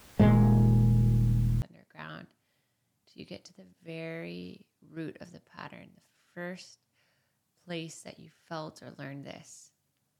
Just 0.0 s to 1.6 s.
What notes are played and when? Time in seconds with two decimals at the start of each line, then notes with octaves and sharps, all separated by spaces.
0.19 D#1 A#2 G#3